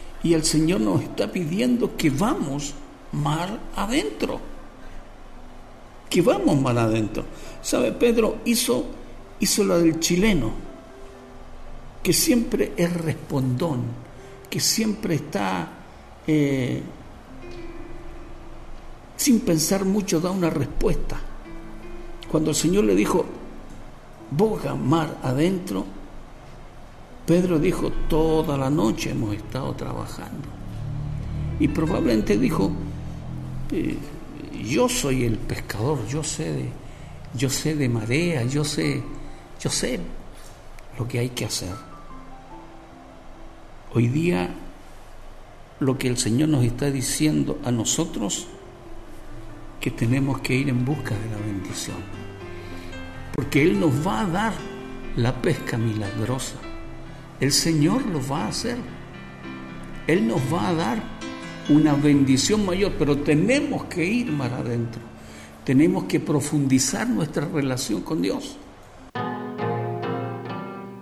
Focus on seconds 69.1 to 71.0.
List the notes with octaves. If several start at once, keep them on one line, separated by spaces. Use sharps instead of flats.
B2 G#3 B3
A#2 F3 G#3
A#2 G3 C4
B2 G3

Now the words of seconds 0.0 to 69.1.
y el Señor nos está pidiendo que vamos mar adentro. Que vamos mar adentro. ¿Sabe? Pedro hizo, hizo la del chileno, que siempre es respondón, que siempre está eh, sin pensar mucho, da una respuesta. Cuando el Señor le dijo, boga mar adentro, Pedro dijo, toda la noche hemos estado trabajando. Y probablemente dijo, eh, yo soy el pescador, yo sé de, yo sé de marea, yo sé, yo sé lo que hay que hacer. Hoy día lo que el Señor nos está diciendo a nosotros, que tenemos que ir en busca de la bendición. Porque Él nos va a dar la pesca milagrosa. El Señor lo va a hacer. Él nos va a dar una bendición mayor, pero tenemos que ir más adentro. Tenemos que profundizar nuestra relación con Dios.